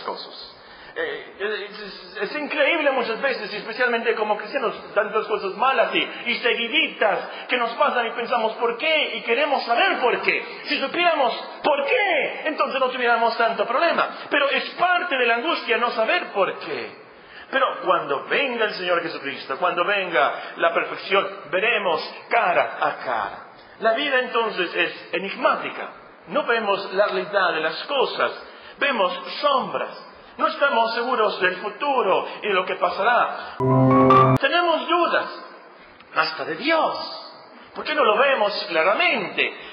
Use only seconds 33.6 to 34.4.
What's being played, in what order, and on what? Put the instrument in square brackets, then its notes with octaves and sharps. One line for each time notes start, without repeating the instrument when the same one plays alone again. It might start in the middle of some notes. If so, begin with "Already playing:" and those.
Already playing: [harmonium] C3 [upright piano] B5
[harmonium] C4 [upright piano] C6
[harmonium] C3 [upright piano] C#6
[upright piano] C#6
[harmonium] C3 [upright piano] D6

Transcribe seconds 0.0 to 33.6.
cosas. Eh, es, increíble muchas veces, especialmente como cristianos, tantas cosas malas y, y, seguiditas que nos pasan y pensamos por qué y queremos saber por qué. Si supiéramos por qué, entonces no tuviéramos tanto problema. Pero es parte de la angustia no saber por qué. Pero cuando venga el Señor Jesucristo, cuando venga la perfección, veremos cara a cara. La vida entonces es enigmática. No vemos la realidad de las cosas, vemos sombras. No estamos seguros del futuro y de lo que pasará.